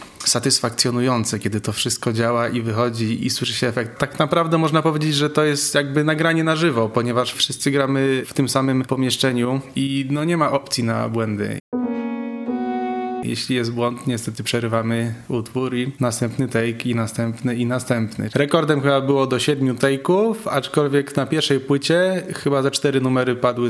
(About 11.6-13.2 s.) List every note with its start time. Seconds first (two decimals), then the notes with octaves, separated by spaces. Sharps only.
11.73 B3
11.81 A#3 C#4
12.48 B3 F#4